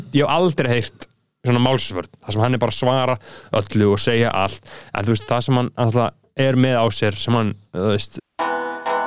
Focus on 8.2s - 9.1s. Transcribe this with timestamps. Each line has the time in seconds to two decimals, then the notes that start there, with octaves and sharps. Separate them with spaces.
8.39 C3 E3 G#3 B3
8.86 C3 E3 G#3 B3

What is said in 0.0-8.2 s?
ég hef aldrei heyrt svona málsvörð, það sem hann er bara að svara öllu og segja allt. En þú veist, það sem hann alltaf er með á sér sem hann, þú veist,